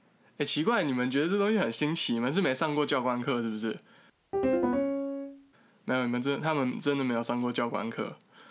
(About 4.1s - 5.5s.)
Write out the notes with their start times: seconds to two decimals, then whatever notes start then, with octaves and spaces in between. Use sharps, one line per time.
4.33 G4
4.43 C4
4.53 F4
4.63 B3
4.73 C#4